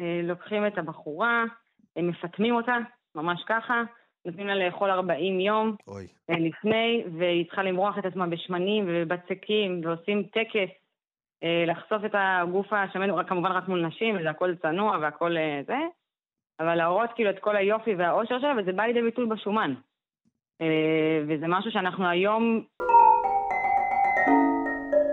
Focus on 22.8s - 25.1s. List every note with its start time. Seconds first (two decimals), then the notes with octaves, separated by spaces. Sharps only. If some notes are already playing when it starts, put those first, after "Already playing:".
Already playing: F4 G#4 B4
22.89 A#5
22.99 A5
23.24 G5
23.51 F#5
23.64 G5
23.77 F#5
23.91 G5
24.04 F#5
24.17 E5
24.27 C#4 E4 A4 F5
24.66 E5
24.92 D5